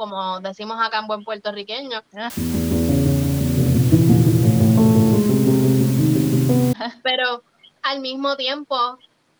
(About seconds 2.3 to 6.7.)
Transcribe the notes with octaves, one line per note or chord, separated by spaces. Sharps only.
E2
E2
E2
C#3
C#3
C#3
E2
F1
A#1
E3
A#1
E3
A2
A2
A3
A2
G#3
C3
C3
C3
C3
D#3
C3
C3
B3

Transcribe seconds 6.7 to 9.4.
Pero al mismo tiempo,